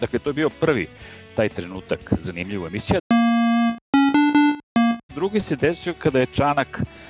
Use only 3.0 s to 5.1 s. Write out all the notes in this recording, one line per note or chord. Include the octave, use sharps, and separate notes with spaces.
A#3
C#4
D4
D4
A#3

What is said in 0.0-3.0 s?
Dakle, to je bio prvi taj trenutak zanimljivu emisija.